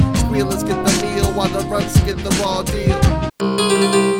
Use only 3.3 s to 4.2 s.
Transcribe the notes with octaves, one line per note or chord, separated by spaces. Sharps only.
C2
C2 G#4
G4
C2
F4
C2 G4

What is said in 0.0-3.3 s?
Squealers get the meal while the runs get the raw deal.